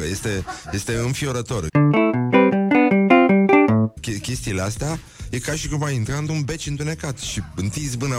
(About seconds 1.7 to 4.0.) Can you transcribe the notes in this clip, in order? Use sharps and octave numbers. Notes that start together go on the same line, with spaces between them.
D3
A3 E4
B2
G3 C4 G4 B4
G3
B3 D4
G3
C4 F4
G3
D4 G4
A2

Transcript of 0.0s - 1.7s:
Este, este înfiorător.